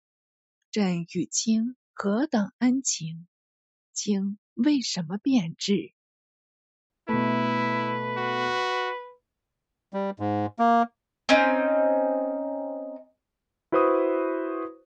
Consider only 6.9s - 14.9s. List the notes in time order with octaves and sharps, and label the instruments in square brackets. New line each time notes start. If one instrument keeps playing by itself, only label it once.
[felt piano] B2 A3 [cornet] E4 [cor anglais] B4
[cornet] F#4
[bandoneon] G3
G#2
A#3
[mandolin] C4 C#4 D#4
[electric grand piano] E4 F#4 B4 C5 C#6 D#6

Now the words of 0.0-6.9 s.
朕与卿何等恩情，卿为什么变质？